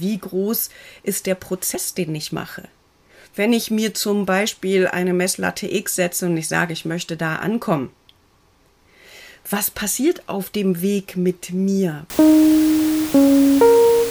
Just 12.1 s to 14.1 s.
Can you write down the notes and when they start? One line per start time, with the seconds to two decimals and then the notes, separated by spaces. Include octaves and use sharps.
12.19 D#4
13.14 C#4
13.61 A#4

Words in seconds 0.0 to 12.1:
Wie groß ist der Prozess, den ich mache? Wenn ich mir zum Beispiel eine Messlatte X setze und ich sage, ich möchte da ankommen, was passiert auf dem Weg mit mir?